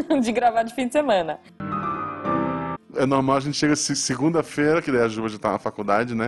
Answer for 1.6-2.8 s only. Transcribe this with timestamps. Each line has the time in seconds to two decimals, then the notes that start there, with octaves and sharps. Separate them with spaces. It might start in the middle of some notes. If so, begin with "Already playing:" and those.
Already playing: G2 D#3 G3 E6
1.72 D#6
1.83 D6
2.24 E2 C3 E3 G3 D6